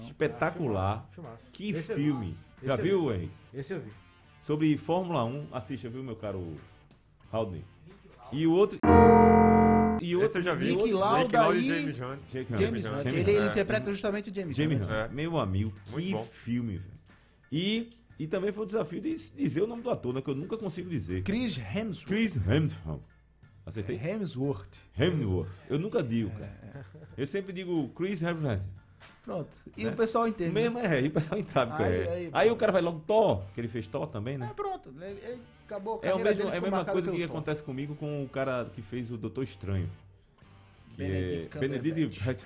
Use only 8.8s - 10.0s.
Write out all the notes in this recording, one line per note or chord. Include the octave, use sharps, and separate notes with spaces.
F1 A#4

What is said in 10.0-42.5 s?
E o outro Esse eu já vi. Nick Nick Lauda Lauda e- James Hunt. James Hunt. Hunt. James Ele, ele Hunt. interpreta justamente o James, James Hunt. Hunt. É. Meu amigo, Muito que bom. filme, velho. E, e também foi o desafio de dizer o nome do ator, né? Que eu nunca consigo dizer. Chris Hemsworth. Chris Hemsworth. Acertei? Hemsworth. Hemsworth. Eu nunca digo, cara. Eu sempre digo Chris Hemsworth. Pronto. E Né? o pessoal entende. Mesmo é, e o pessoal sabe que Aí- é. aí- Aí, o cara vai logo Thor, que ele fez Thor também, né? Ah, pronto. Ele, ele acabou a É, o mesmo, é a mesma coisa que Thor. acontece comigo com o cara que fez o Doutor Estranho. Que Benedict é Benedict Cumberbatch.